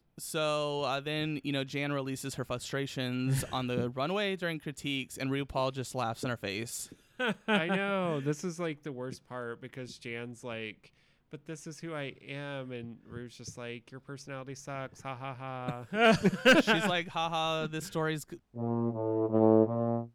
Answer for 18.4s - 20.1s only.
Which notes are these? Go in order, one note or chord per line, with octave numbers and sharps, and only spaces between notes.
A#2
A2
A2
A#2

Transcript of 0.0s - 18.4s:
so uh, then you know Jan releases her frustrations on the runway during critiques, and RuPaul just laughs in her face. I know. This is like the worst part because Jan's like, but this is who I am. And Ru's just like, your personality sucks. Ha ha ha. She's like, ha ha, this story's